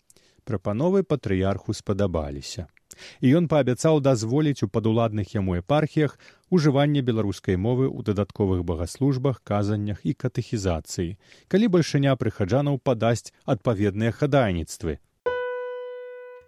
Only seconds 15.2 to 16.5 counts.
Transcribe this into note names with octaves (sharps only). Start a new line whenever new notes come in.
B4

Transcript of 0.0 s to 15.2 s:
прапановы патрыярху спадабаліся і ён паабяцаў дазволіць у падуладных яму епархіях ужыванне беларускай мовы ў дадатковых багаслужбах казаннях і катэхізацыі калі бальшыня прыхаджанаў падасць адпаведныя хадайніцтвы